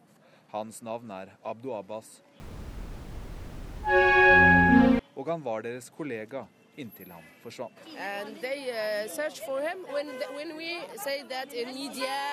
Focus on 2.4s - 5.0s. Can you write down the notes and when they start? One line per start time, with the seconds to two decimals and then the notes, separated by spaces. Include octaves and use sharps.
3.85 F#4 C#5 G#5
4.27 F2
4.66 A#3 C4